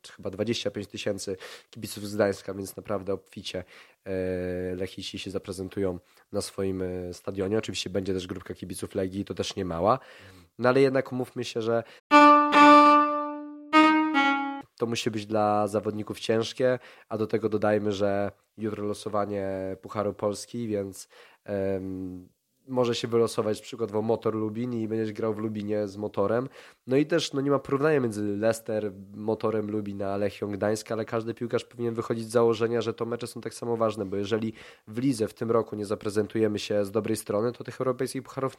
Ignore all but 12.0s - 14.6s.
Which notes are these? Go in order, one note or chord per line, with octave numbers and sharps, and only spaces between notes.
D4
D4
D#4
C#4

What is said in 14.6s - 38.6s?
to musi być dla zawodników ciężkie, a do tego dodajmy, że jutro losowanie Pucharu Polski, więc um, może się wylosować przykładowo motor Lubin i będziesz grał w Lubinie z motorem. No i też no nie ma porównania między Leicester, motorem Lubina a Lechią Gdańsk, ale każdy piłkarz powinien wychodzić z założenia, że to mecze są tak samo ważne, bo jeżeli w Lidze w tym roku nie zaprezentujemy się z dobrej strony, to tych europejskich pucharów